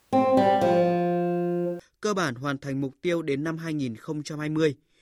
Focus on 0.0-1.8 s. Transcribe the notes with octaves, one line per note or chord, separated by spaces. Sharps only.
C4
G3
F3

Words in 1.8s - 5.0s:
cơ bản hoàn thành mục tiêu đến năm 2020.